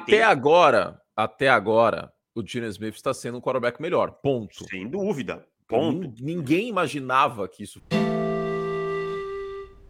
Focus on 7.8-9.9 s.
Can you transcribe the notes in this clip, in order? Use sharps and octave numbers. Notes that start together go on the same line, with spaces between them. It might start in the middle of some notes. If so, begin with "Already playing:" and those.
E3 A3 G4 F5